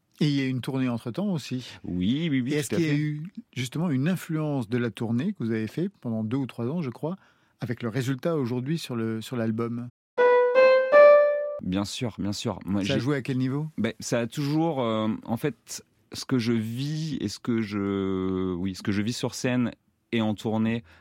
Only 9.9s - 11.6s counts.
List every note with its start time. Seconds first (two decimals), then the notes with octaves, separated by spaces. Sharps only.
10.18 B4
10.55 C5
10.93 D5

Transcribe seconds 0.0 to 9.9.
Et il y a une tournée entre-temps aussi. Oui, oui, oui. Est-ce qu'il y a eu justement une influence de la tournée que vous avez fait pendant deux ou trois ans, je crois, avec le résultat aujourd'hui sur le sur l'album?